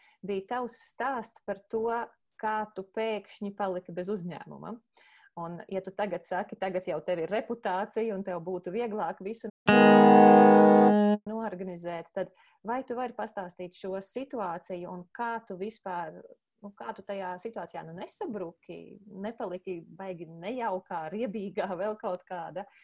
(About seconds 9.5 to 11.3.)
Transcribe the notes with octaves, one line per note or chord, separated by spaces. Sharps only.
D#3 G#3 B3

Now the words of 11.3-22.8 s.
noorganizēt, tad vai tu vari pastāstīt šo situāciju un kā tu vispār, nu, kā tu tajā situācijā nu nesabruki, nepaliki baigi nejaukā, riebīgā, vēl kaut kāda,